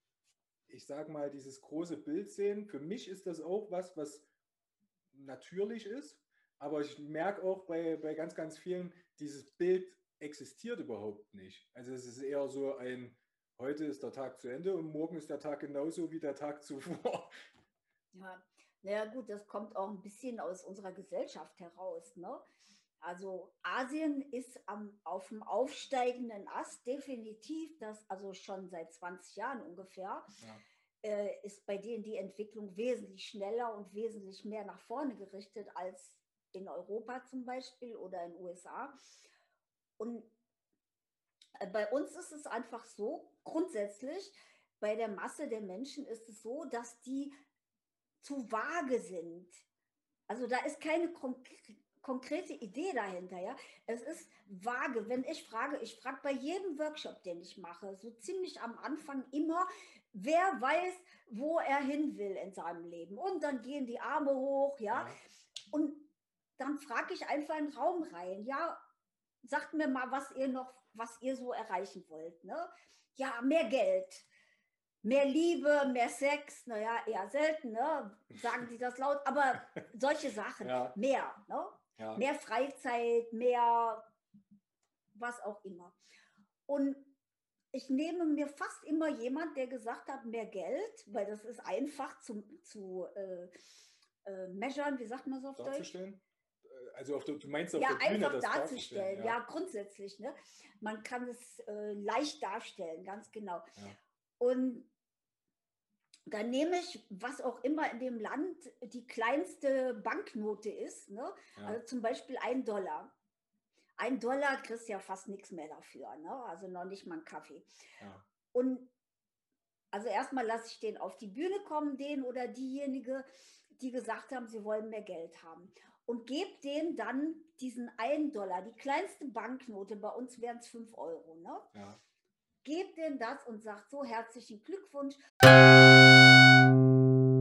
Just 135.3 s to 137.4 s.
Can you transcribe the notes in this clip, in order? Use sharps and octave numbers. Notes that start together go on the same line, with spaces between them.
C3 F#5 G#5